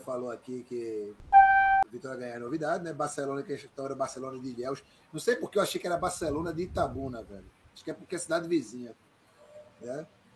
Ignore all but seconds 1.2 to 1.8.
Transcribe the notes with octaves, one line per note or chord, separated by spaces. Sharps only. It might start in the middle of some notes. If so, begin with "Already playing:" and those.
G5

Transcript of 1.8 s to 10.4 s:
Vitória ganhar é novidade, né? Barcelona, que a história Barcelona de Ilhéus. Não sei porque eu achei que era Barcelona de Itabuna, velho. Acho que é porque é cidade vizinha. Né?